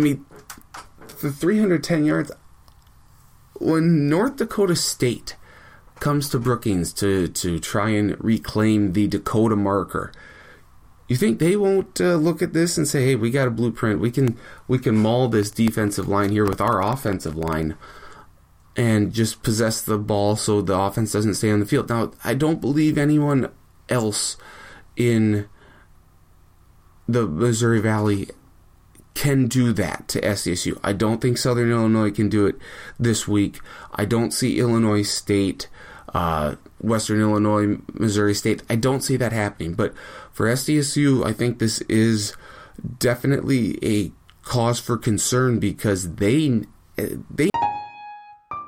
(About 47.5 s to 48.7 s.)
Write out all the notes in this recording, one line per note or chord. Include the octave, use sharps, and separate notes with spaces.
A#5
G#5
D6